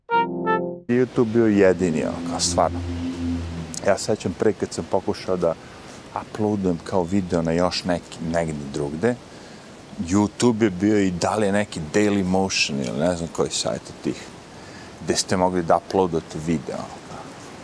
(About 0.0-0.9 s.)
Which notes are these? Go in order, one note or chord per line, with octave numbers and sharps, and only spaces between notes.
C2 C3 F3 A#4
A4